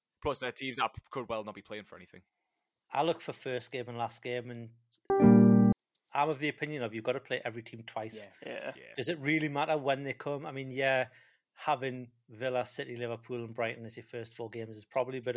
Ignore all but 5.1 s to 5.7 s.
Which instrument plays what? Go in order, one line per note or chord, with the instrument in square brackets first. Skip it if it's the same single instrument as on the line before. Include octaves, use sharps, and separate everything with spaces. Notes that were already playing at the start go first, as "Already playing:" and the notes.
Already playing: [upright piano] G4
[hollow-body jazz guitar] A#2 G3 A#3 D4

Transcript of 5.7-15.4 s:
I'm of the opinion of you've got to play every team twice. Yeah. Yeah. Yeah. Does it really matter when they come? I mean, yeah, having Villa, City, Liverpool, and Brighton as your first four games is probably a bit